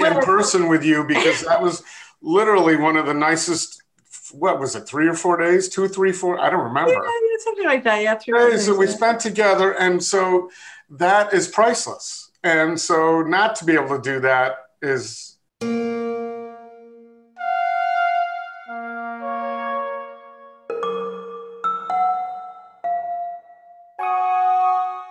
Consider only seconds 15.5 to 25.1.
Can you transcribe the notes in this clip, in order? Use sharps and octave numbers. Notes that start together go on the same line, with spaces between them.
A#3
F5 F#5
A#3 F5
C#5
A#4
D6
E6
F#5
F5
F#4 G#5 C#6 D#6